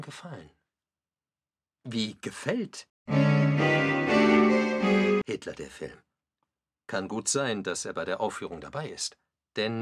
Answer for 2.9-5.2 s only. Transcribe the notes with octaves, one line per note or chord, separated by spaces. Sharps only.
D3 G#3 C#4
D#3 B3 C#4 F4 G4 B4
A3 D4 F#4 G4 A4
C5
G3 B3 F#4 G#4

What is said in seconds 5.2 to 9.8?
Hitler der Film? Kann gut sein, dass er bei der Aufführung dabei ist. Denn